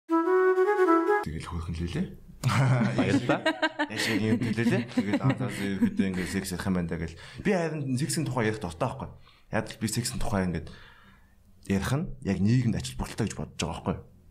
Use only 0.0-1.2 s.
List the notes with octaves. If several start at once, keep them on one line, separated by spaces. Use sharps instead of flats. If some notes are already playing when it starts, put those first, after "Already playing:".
E4
F#4
F#4
G#4
F#4
E4
G#4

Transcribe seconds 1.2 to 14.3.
тэгэл хөөхөн лээ. Баярлалаа. Яшиг юм хэлээ. Тэгээд антаас ерөөдөө ингээд секс ярих юм байна даа гэл. Би харин сексийн тухай ярих дуртай байхгүй. Яг л би сексийн тухай ингээд ярих нь яг нийгэмд ач холбогдолтой гэж бодож байгаа байхгүй.